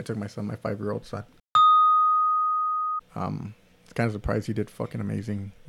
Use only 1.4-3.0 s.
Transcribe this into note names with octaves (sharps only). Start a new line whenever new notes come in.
D#6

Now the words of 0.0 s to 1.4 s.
I took my son, my five year old son.